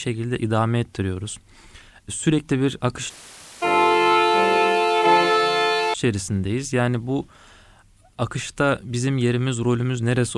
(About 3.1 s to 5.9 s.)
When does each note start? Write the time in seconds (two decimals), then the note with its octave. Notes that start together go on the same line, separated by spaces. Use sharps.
3.63 G2 D3 G3 C4 F4 A4
4.33 A2 G3 C4
5.03 D3 F3 C4 F4 A4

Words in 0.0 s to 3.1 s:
şekilde idame ettiriyoruz. Sürekli bir akış